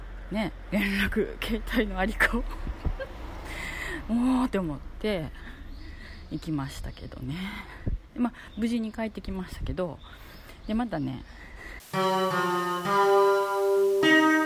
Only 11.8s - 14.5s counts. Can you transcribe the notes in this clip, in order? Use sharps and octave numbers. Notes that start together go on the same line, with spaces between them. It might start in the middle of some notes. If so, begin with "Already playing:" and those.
F#3
F3
G3
D#4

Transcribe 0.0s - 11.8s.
うね連絡携帯のありかをもうって思って行きましたけどねまあ無事に帰ってきましたけどでまたね